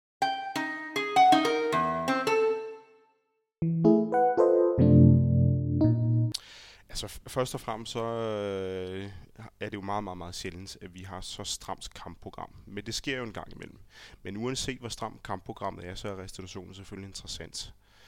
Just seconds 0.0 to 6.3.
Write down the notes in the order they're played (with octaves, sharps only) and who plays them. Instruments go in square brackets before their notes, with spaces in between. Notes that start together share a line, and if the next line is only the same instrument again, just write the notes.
[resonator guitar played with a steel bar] G5
D#4
G#4
F#5
D#4
A#4
E2
C4
A4
[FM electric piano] E3
A3 E4 G#4
B4 F#5
F4 A4 B4 C5 D#5
F#2 C3 F3 A3 D4
A#2 D#4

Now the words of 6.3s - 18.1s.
Altså først og fremmest så øh, er det jo meget, meget, meget sjældent, at vi har så stramt kampprogram. Men det sker jo en gang imellem. Men uanset hvor stramt kampprogrammet er, så er restitutionen selvfølgelig interessant.